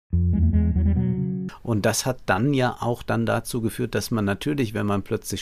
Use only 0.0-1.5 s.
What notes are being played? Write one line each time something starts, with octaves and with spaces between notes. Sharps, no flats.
F2
E2 G#3
A3
E2 G#3
E2 F#3
G3
B2 F#3
C#3